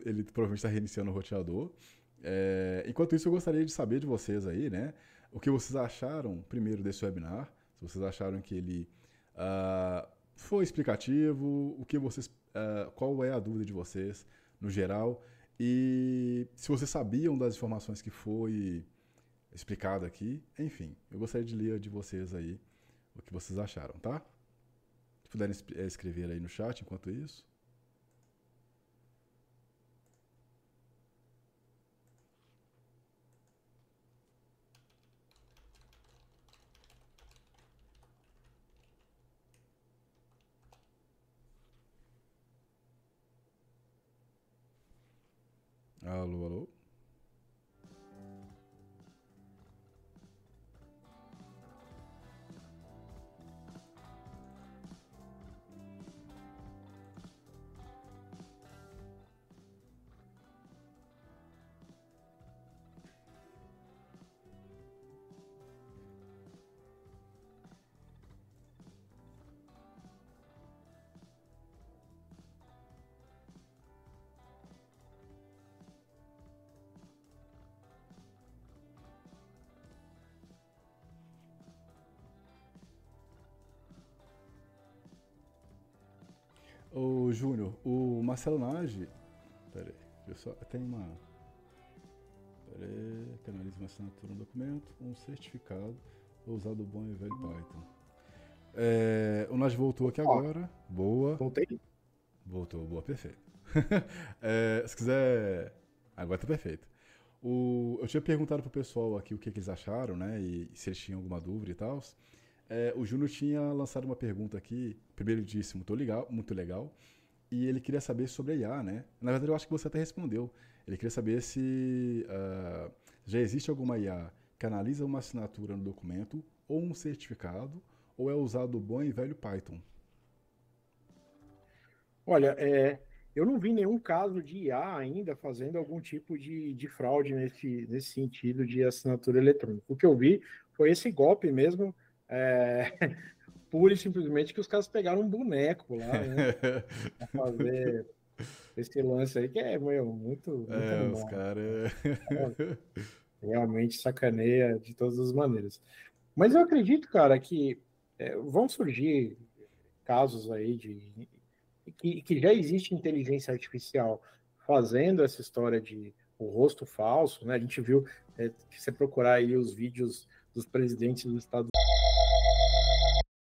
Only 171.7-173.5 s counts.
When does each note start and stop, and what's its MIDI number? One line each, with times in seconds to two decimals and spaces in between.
171.74 173.21 32
171.74 173.21 76
171.74 173.21 77